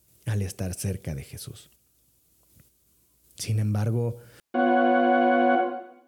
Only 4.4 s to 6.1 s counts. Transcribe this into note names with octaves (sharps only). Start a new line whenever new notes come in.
B3 F4 C#5 F#5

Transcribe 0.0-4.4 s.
al estar cerca de Jesús. Sin embargo,